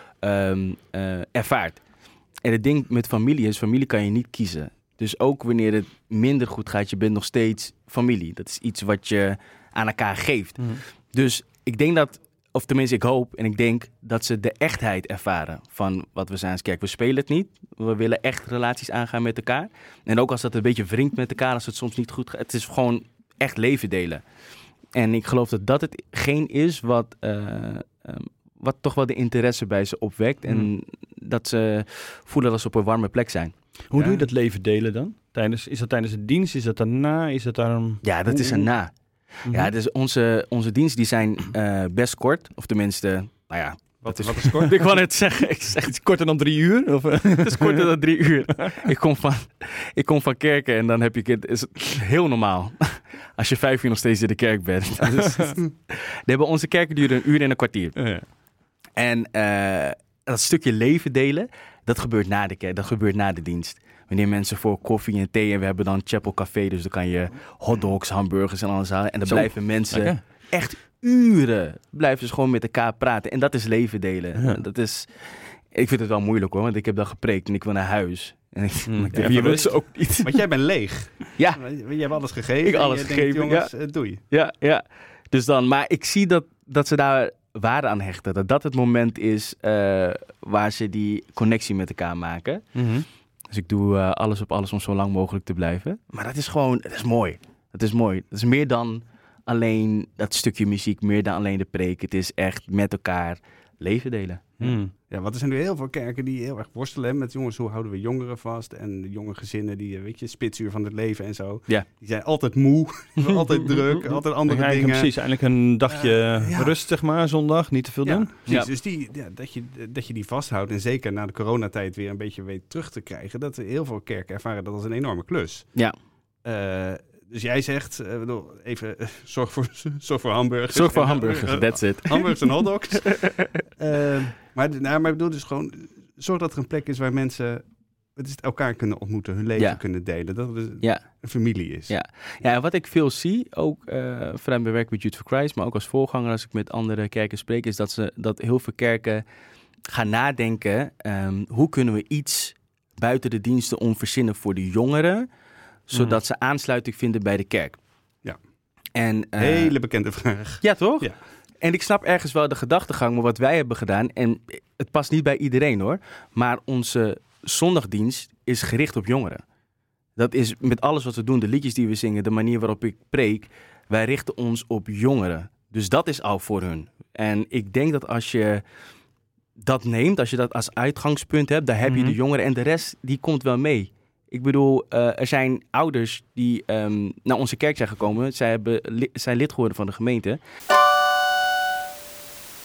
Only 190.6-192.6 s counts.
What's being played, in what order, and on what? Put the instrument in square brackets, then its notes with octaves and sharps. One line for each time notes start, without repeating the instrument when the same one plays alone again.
[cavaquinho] D5 C6 D6 [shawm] F#5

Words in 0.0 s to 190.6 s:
ehm, eh, ervaart. En het ding met familie is, familie kan je niet kiezen. Dus ook wanneer het minder goed gaat, je bent nog steeds familie. Dat is iets wat je aan elkaar geeft. Mhm. Dus ik denk dat, of tenminste ik hoop en ik denk dat ze de echtheid ervaren van wat we zijn als kerk. We spelen het niet. We willen echt relaties aangaan met elkaar. En ook als dat een beetje wringt met elkaar, als het soms niet goed gaat. Het is gewoon echt leven delen. En ik geloof dat dat hetgeen is wat, eh, ehm, wat toch wel de interesse bij ze opwekt. En Hmm. dat ze voelen dat ze op een warme plek zijn. Hoe Ja. doe je dat leven delen dan? Tijdens, is dat tijdens de dienst? Is dat daarna? Is dat daarom... Ja, dat is Hoe- na. Mhm. Ja, dus onze, onze diensten die zijn eh, best kort. Of tenminste, nou ja, Wat, is- wat is kort? ik wou net zeggen, ik zeg Het is korter dan drie uur? Of, eh? het is korter dan drie uur. Ik kom van, ik kom van kerken en dan heb je het, is het heel normaal. Als je vijf uur nog steeds in de kerk bent. Dus, hebben onze kerken duren een uur en een kwartier. Ja. En eh, dat stukje leven delen, dat gebeurt na de kerk, dat gebeurt na de dienst. Wanneer mensen voor koffie en thee en we hebben dan Chapel Café, dus dan kan je hotdogs, hamburgers en alles halen. En dan Zo, blijven mensen lekker. echt uren blijven ze gewoon met elkaar praten. En dat is leven delen. Ja. Dat is, ik vind het wel moeilijk hoor, want ik heb dan gepreekt en ik wil naar huis. En ik, Hmm. Ja, ze ook niet. Want jij bent leeg. Ja. Je hebt alles gegeven. Ik alles je denkt, gegeven, jongens, eh, doei. Ja, ja. Dus dan, maar ik zie dat, dat ze daar waarde aan hechten. Dat dat het moment is eh, waar ze die connectie met elkaar maken. Mhm. Dus ik doe eh, alles op alles om zo lang mogelijk te blijven. Maar dat is gewoon, dat is mooi. Dat is mooi. Dat is meer dan alleen dat stukje muziek, meer dan alleen de preek. Het is echt met elkaar leven delen. Hmm. Ja, want er zijn nu heel veel kerken die heel erg worstelen met jongens, hoe houden we jongeren vast? En de jonge gezinnen, die, eh, weet je, spitsuur van het leven en zo. Ja. Die zijn altijd moe, altijd druk, altijd andere Ja, dingen. precies, eigenlijk een dagje Eh, ja. rust, zeg maar, zondag. Niet te veel Ja, doen. precies. Ja. Dus die, ja, dat, je, dat je die vasthoudt en zeker na de coronatijd weer een beetje weet terug te krijgen. Dat heel veel kerken ervaren dat als een enorme klus. Ja. Eh, dus jij zegt, eh, bedoel, even, eh, zorg, voor, zorg voor hamburgers. Zorg voor hamburgers, that's it. Hamburgers en hotdogs. Eh, maar, nou, maar ik bedoel dus gewoon, zorg dat er een plek is waar mensen het is, elkaar kunnen ontmoeten, hun leven Ja. kunnen delen. Dat het Ja. een familie is. Ja. Ja, wat ik veel zie, ook uh, vanuit mijn werk met Youth for Christ, maar ook als voorganger als ik met andere kerken spreek, is dat, ze, dat heel veel kerken gaan nadenken, um, hoe kunnen we iets buiten de diensten om verzinnen voor de jongeren, zodat mm. ze aansluiting vinden bij de kerk. Ja. En, uh, Hele bekende vraag. Ja, toch? Ja. En ik snap ergens wel de gedachtegang, maar wat wij hebben gedaan, en het past niet bij iedereen hoor, maar onze zondagdienst is gericht op jongeren. Dat is met alles wat we doen, de liedjes die we zingen, de manier waarop ik preek, wij richten ons op jongeren. Dus dat is al voor hun. En ik denk dat als je dat neemt, als je dat als uitgangspunt hebt, dan heb je Mhm. de jongeren en de rest die komt wel mee. Ik bedoel, uh, er zijn ouders die um, naar onze kerk zijn gekomen. Zij hebben, li zijn lid geworden van de gemeente.